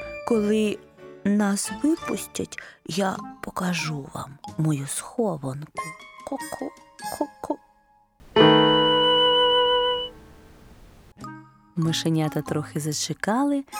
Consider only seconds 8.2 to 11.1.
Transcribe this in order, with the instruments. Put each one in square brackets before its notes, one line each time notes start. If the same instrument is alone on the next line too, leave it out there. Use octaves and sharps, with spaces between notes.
[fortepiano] D#3 A3 [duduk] B4 [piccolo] F#7